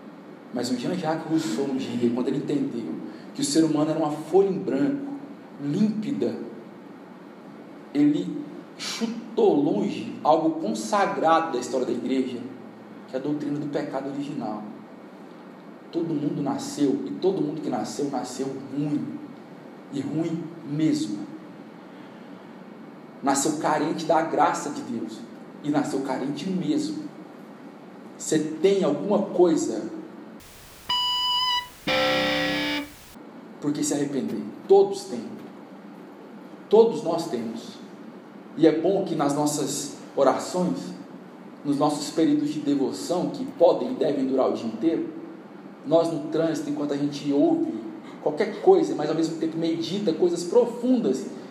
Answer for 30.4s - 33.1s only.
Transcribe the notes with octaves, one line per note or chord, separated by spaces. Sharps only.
B5
D4 C5